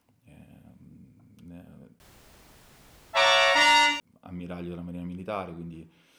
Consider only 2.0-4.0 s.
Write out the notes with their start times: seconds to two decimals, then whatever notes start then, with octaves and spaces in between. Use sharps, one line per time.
3.15 C#5 E5 F#5 A5 A#5 D6
3.55 D4 A#5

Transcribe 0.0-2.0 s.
eh,